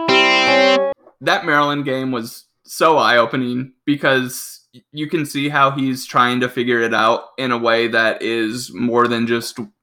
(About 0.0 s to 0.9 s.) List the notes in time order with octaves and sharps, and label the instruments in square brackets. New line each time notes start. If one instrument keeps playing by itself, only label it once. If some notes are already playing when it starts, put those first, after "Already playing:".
Already playing: [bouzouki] E4
[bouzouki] G3 [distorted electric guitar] C4
[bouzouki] C#4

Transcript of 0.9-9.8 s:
that Maryland game was so eye opening because you can see how he's trying to figure it out in a way that is more than just